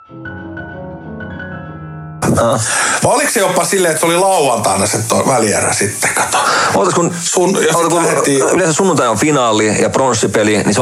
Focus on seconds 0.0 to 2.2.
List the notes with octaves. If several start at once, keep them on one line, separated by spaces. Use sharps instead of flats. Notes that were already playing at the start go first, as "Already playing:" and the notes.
Already playing: E6
C3 E3 G#3
F#2 F#6
E3 G#3 D#4
D#2 F#6
C#3 F#3 C#4
E2
D#3 A3 C4 D#4
F#2 F#6
G#6
D#3 F#3 C4 F#6
D#2 E6
D#3 G#3